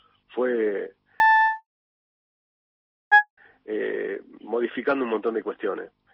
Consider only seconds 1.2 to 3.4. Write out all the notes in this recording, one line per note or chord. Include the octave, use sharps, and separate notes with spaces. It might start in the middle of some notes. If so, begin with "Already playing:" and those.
Already playing: A5
G#5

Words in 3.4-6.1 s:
eh, modificando un montón de cuestiones.